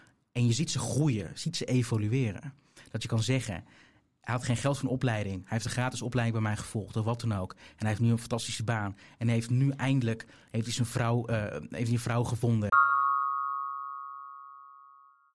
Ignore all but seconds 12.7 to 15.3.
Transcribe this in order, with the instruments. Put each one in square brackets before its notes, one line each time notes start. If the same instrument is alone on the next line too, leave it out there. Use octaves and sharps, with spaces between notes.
[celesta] C#6 D#6 F6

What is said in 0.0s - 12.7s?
En je ziet ze groeien, ziet ze evolueren. Dat je kan zeggen, hij had geen geld voor een opleiding. Hij heeft een gratis opleiding bij mij gevolgd of wat dan ook. En hij heeft nu een fantastische baan. En hij heeft nu eindelijk heeft hij zijn vrouw, uh, heeft hij een vrouw gevonden.